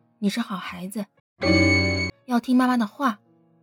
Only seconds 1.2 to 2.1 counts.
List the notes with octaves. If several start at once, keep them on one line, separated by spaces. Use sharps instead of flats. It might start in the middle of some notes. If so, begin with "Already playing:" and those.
F#2 D#4 E4 G4 C#5 D5 C#7